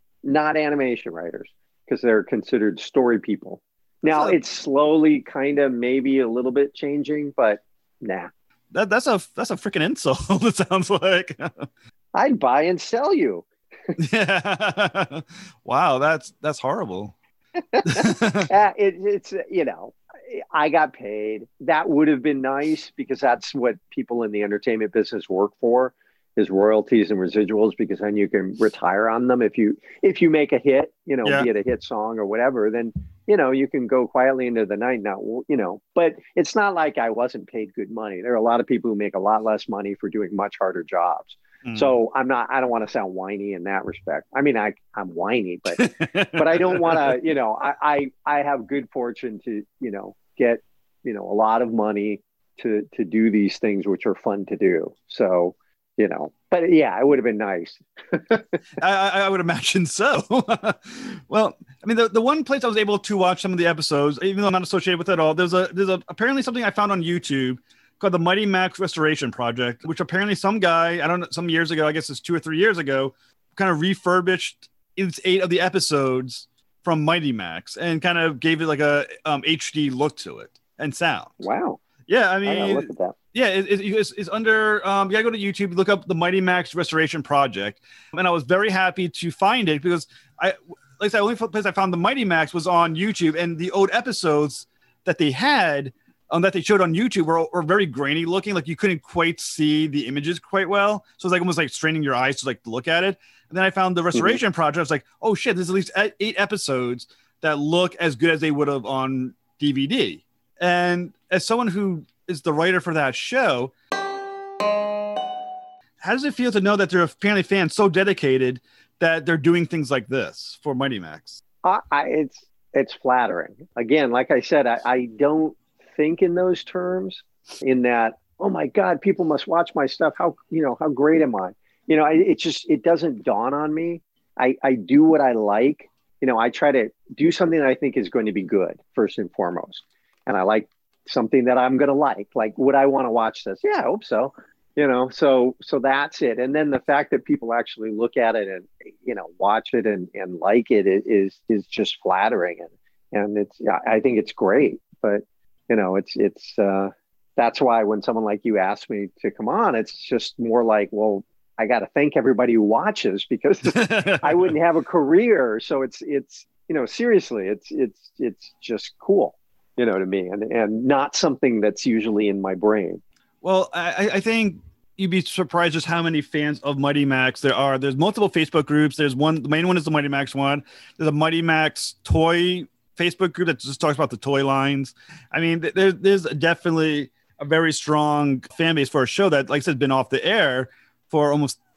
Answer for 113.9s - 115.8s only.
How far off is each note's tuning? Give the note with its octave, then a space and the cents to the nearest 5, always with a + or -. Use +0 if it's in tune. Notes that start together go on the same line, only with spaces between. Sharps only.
G4 +5
G#3 +0
F#5 +5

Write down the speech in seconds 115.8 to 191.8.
how does it feel to know that there are apparently fans so dedicated that they're doing things like this for Mighty Max? I, I, it's it's flattering. Again, like I said, I, I don't think in those terms. In that, oh my God, people must watch my stuff. How you know how great am I? You know, I, it just it doesn't dawn on me. I I do what I like. You know, I try to do something that I think is going to be good first and foremost, and I like something that I'm going to like. Like, would I want to watch this? Yeah, I hope so. You know, so so that's it. And then the fact that people actually look at it and you know watch it and and like it is is just flattering and and it's yeah, I think it's great. But you know, it's it's uh, that's why when someone like you asked me to come on, it's just more like, well, I got to thank everybody who watches because I wouldn't have a career. So it's it's you know seriously, it's it's it's just cool, you know, to me, and and not something that's usually in my brain. Well, I, I think you'd be surprised just how many fans of Mighty Max there are. There's multiple Facebook groups. There's one, the main one is the Mighty Max one. There's a Mighty Max toy Facebook group that just talks about the toy lines. I mean, there, there's definitely a very strong fan base for a show that, like I said, been off the air for almost